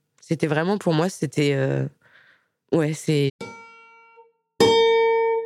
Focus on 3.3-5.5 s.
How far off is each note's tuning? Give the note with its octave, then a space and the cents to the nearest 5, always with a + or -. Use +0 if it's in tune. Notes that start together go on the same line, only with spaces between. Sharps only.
A#4 -30
A#4 -40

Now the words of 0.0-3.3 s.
C'était vraiment pour moi, c'était. ouais, c'est.